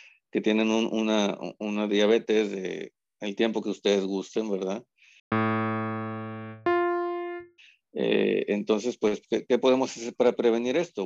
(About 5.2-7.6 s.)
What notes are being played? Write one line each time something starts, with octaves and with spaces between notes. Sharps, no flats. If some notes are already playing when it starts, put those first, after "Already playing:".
A2
F4